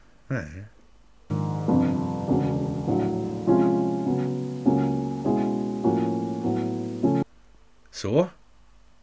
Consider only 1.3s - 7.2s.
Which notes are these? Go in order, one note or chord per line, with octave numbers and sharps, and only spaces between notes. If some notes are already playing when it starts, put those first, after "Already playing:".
Already playing: A#1 G#2 D#3
G1 F2 C3
E1 D2 C#3
A#1 A2 F#3
C3 F3 G#3 C#4 F4
C#3 F#3 B3
C#2 C#3 F#3 A#3 C#4
B2 G#3 C#4 E4 G#4
A2 F3 A#3 C#4 F#4
A2 F#3 B3
C#3 F3 A3 C#4